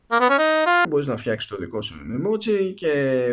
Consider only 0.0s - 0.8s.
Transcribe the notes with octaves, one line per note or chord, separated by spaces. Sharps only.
A#3
B3
C#4
D#4
F4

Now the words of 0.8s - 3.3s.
Μπορείς να φτιάξεις το δικό σου emoji και